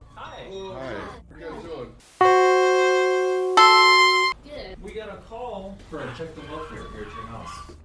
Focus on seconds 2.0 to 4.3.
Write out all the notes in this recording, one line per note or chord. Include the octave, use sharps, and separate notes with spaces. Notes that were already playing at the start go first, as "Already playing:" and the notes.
F#4 C5
A4 C6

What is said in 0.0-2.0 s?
Hi. Hi. How you guys doing?